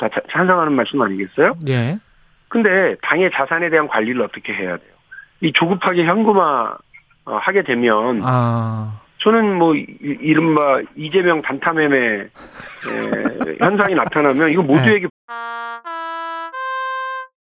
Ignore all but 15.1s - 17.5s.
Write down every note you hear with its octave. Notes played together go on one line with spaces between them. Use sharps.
A#3
E4
C5